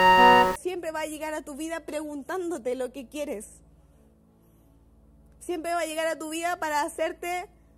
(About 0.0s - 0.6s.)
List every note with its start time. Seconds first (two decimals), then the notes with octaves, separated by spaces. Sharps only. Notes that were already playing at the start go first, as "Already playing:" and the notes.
Already playing: F#3 A#5
0.18 B3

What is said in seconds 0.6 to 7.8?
siempre va a llegar a tu vida preguntándote lo que quieres. Siempre va a llegar a tu vida para hacerte